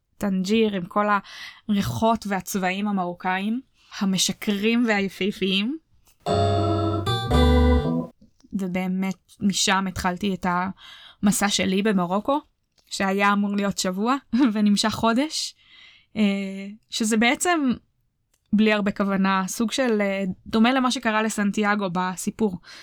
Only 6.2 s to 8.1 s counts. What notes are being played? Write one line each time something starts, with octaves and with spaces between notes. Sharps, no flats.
C#2 G2
E4
A#2 G4
D2 D3 B3 G4 B4
E3 B3